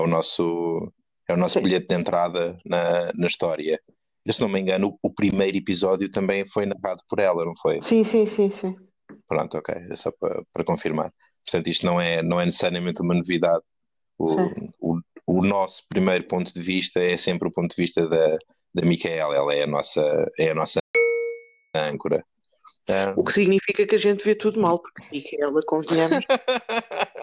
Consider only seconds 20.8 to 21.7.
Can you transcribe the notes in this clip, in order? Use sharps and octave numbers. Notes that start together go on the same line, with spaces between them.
A#4 C#7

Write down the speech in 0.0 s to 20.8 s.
o nosso, é o nosso Sim, bilhete de entrada na, na história. Eu, se não me engano, o, o primeiro episódio também foi narrado por ela, não foi? sim, sim, sim, sim. Pronto, ok, é só para, para confirmar. Portanto, isto não é, não é necessariamente uma novidade. O, o, o nosso primeiro ponto de vista é sempre o ponto de vista da, da Micaela, ela é a nossa, é a nossa